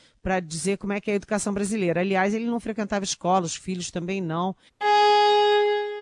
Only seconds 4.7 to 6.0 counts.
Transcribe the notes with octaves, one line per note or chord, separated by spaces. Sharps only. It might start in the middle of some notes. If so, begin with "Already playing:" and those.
G#4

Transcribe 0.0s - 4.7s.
para dizer como é que é a educação brasileira. Aliás, ele não frequentava escola, os filhos também não.